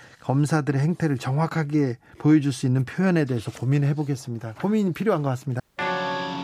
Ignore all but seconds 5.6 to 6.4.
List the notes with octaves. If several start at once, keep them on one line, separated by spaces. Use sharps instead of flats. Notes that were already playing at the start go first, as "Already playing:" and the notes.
F2 C#3 F3 F#3 D4 F#4 C#5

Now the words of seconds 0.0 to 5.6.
검사들의 행태를 정확하게 보여줄 수 있는 표현에 대해서 고민해 보겠습니다. 고민이 필요한 것 같습니다.